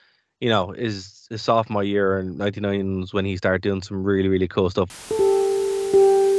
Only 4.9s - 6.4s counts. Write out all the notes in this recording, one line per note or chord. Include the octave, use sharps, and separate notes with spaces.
A4
G4
G4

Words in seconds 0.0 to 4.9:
you know, his his sophomore year, and 99 was when he started doing some really really cool stuff.